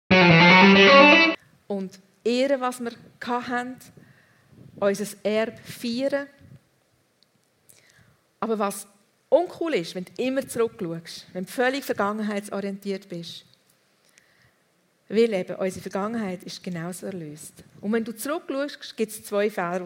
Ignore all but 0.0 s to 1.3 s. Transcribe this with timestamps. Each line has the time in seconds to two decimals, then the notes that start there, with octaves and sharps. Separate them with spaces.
0.11 F#3
0.21 F3
0.30 E3
0.40 F3
0.50 F#3
0.62 G3
0.75 G3
0.87 C#4
1.00 D4
1.12 E4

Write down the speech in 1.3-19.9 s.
und ehren, was wir hatten, unser Erbe feiern. Aber was uncool ist, wenn du immer zurückschaust, wenn du völlig vergangenheitsorientiert bist, weil eben unsere Vergangenheit ist genauso erlöst. Und wenn du zurückschaust, gibt es zwei Fehler,